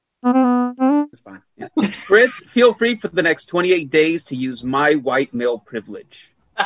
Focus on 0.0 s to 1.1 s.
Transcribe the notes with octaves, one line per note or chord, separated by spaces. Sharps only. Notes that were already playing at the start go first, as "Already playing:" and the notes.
B3
C4
B3
C4
D4